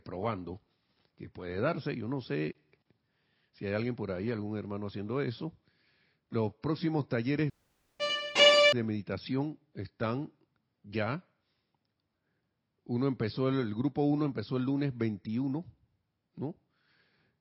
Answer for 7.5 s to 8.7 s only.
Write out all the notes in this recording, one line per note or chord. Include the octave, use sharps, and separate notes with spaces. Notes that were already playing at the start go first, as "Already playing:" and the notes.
D5
D5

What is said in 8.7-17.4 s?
de meditación están ya uno empezó, el, grupo 1 empezó el lunes 21, ¿no?